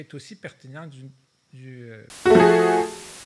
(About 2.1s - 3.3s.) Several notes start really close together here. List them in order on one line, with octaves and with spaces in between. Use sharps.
F#4 A3 F3 G#4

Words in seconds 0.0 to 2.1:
est aussi pertinent d'une du euh,